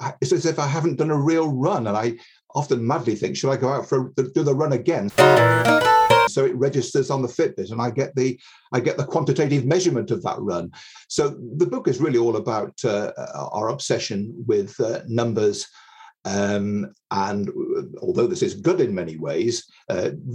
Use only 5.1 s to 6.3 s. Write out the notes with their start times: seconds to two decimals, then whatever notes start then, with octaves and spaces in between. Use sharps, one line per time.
5.18 C#3 F#3 D#4 F4
5.37 A#2 E3
5.65 A#3 D#4
5.81 A4 B4
6.10 A#4 C5 C#5